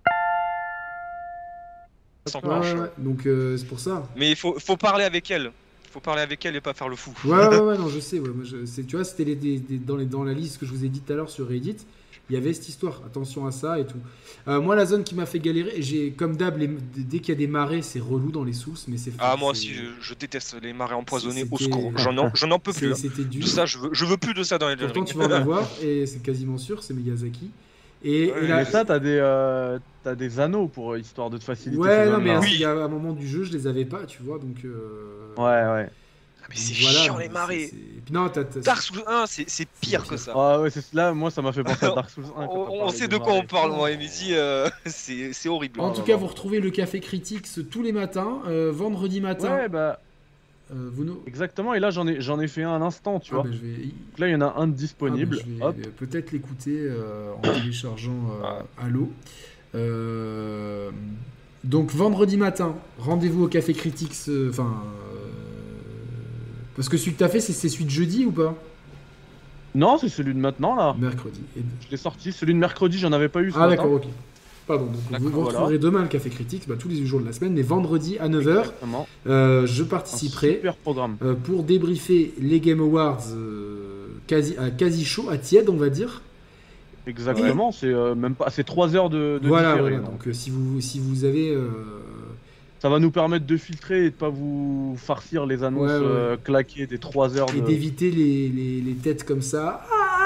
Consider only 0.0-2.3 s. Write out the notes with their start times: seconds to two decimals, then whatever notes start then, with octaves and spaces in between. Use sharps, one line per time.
0.07 F5 A5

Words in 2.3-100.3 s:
s'enclenche. ouais, ouais. Donc, euh, c'est pour ça. Mais il faut, faut parler avec elle. Faut parler avec elle et pas faire le fou. Ouais, ouais, ouais, non, je sais. Ouais, moi, je- c'est- tu vois, c'était les- dans, les, dans la liste que je vous ai dit tout à l'heure sur Reddit. Il y avait cette histoire. Attention à ça et tout. Euh, moi, la zone qui m'a fait galérer, j'ai comme d'hab, les- dès qu'il y a des marées, c'est relou dans les sources, mais c'est. Ah, moi aussi, je, je déteste les marées empoisonnées. Au secours. J'en en, j'en en peux plus. hein. C'était dur. Tout ça, je veux, je veux plus de ça dans les Pourtant, tu vas en avoir et c'est quasiment sûr, c'est Miyazaki. Et, Ouais, et là- Mais ça, t'as des, euh, t'as des anneaux pour euh, histoire de te faciliter. ouais, non, mais zones-là. Oui. il y a un moment du jeu, je les avais pas, tu vois, donc. euh, Ouais, ouais. Mais c'est voilà, chiant les marées. non, t'as- t'as- Dark Souls 1, c'est pire que ça. Ah ouais, c'est là, moi ça m'a fait penser à Dark Souls 1. quand On, sait de quoi on parle, moi et Mehdi, euh, c'est horrible. En tout cas, vous retrouvez le Café Critiques tous les matins, euh, vendredi matin. Ouais, bah euh, vous nous... exactement. Et là, j'en ai, j'en ai fait un un instant, tu Ah, vois. bah, je vais... Donc là, il y en a un disponible. Ah, bah, je vais Hop. euh, peut-être l'écouter euh, en téléchargeant euh, Halo. Euh, donc vendredi matin, rendez-vous au Café Critiques. euh, Enfin, euh, parce que celui que t'as fait, c'est celui de jeudi ou pas? Non, c'est celui de maintenant là. Mercredi. Et- Je l'ai sorti. Celui de mercredi, j'en avais pas eu. ce Ah d'accord, ok. Pardon, donc vous, vous voilà. retrouverez demain le Café Critique, bah, tous les jours de la semaine, mais vendredi à 9h, Exactement. euh, je participerai super programme. euh, pour débriefer les Game Awards euh, quasi, à quasi chaud, à tiède, on va dire. Exactement, c'est même pas, c'est 3 heures de, de voilà, différé, voilà. donc. donc si, vous, si vous avez. Ça va nous permettre de filtrer et de pas vous farcir les annonces Ouais, ouais. euh, claquées des 3 heures et de. d'éviter les, les, les têtes comme ça. Ah,